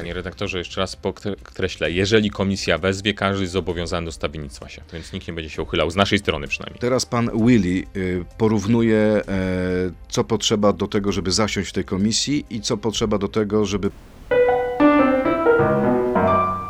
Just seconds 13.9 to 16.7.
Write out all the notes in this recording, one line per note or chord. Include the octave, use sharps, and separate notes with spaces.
B4
F#5
D4
C4
E4
A#4
C#2
B2
F#2
D6